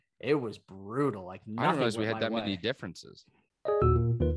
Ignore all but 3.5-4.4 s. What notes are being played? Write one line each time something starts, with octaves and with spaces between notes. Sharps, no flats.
G#4 D5 D#5
G1 D#2 A#2 F#4 E6
A#2
D#2 D#3 F4 B4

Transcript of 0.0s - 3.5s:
it was brutal. Like I didn't realize we had that many differences.